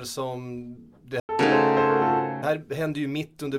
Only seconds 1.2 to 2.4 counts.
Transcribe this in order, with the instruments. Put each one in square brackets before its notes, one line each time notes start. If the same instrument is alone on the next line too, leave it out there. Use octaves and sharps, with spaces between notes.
[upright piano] A4
[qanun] C#3 A3 D#4 [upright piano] F#4 A#4
[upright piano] A4 C5
A4 C5
F#4 A#4
F4 A4